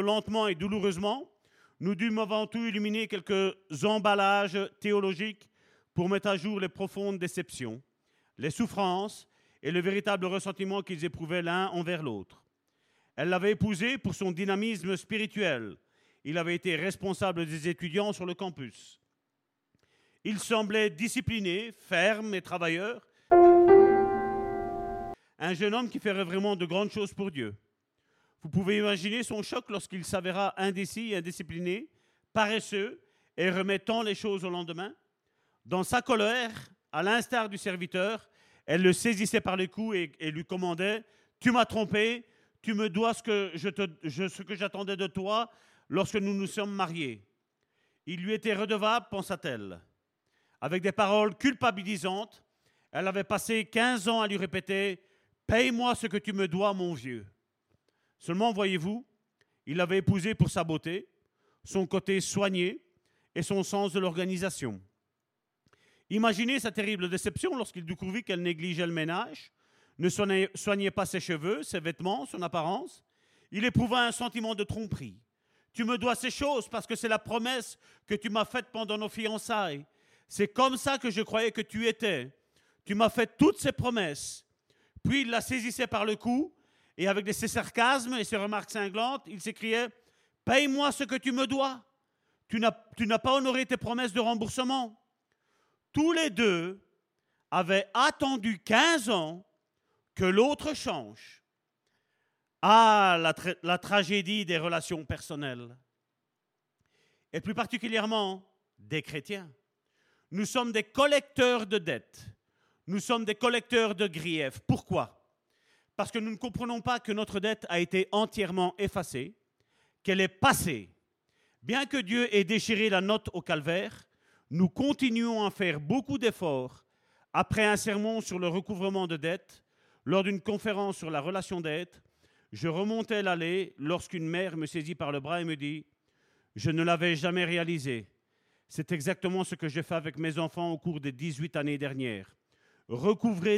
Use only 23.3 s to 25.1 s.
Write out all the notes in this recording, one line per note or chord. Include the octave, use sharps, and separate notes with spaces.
F4
G4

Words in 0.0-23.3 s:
lentement et douloureusement, nous dûmes avant tout illuminer quelques emballages théologiques pour mettre à jour les profondes déceptions, les souffrances et le véritable ressentiment qu'ils éprouvaient l'un envers l'autre. Elle l'avait épousé pour son dynamisme spirituel. Il avait été responsable des étudiants sur le campus. Il semblait discipliné, ferme et travailleur,